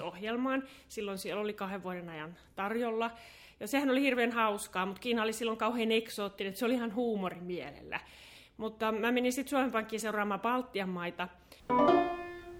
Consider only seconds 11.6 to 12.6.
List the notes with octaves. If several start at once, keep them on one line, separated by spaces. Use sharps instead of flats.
B3
D4
F4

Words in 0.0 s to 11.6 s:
ohjelmaan. Silloin siellä oli kahden vuoden ajan tarjolla. Ja sehän oli hirveän hauskaa, mutta Kiina oli silloin kauhean eksoottinen, että se oli ihan huumorimielellä. Mutta mä menin sitten Suomen Pankkiin seuraamaan Baltian maita,